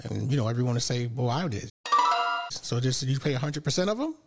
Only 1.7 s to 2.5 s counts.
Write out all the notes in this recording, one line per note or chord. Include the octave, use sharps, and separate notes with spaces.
A#5
D6
B5
E6
F5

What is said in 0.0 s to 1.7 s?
And you know everyone would say well i did.